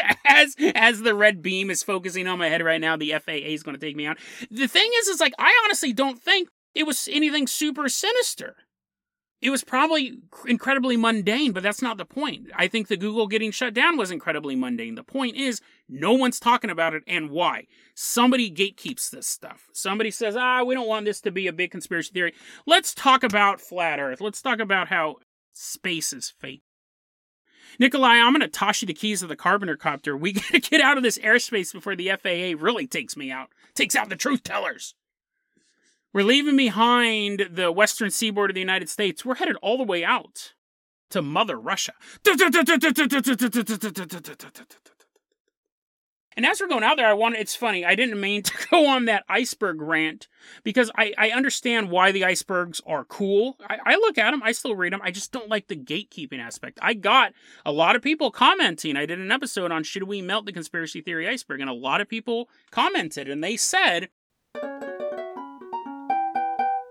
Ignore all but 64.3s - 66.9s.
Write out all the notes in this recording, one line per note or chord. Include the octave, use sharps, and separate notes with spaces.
D5
C#4 C#5
C#5
F#4
D5
F#4
E5
C#4 B5
F#4
A#5
C#4
E4 G5
B4 G5
B4 G5